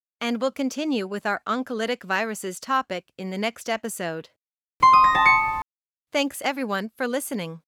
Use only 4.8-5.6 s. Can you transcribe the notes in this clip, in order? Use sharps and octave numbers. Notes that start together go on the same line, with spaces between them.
C6
D#6
A#6
A5
C#7